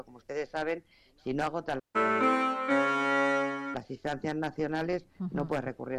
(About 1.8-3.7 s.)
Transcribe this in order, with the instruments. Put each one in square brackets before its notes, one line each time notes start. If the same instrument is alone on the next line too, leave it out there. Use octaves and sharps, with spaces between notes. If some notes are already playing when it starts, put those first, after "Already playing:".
[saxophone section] A2 G3 A3
C4
C#3 C#4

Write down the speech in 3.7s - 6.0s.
las instancias nacionales, no puede recurrir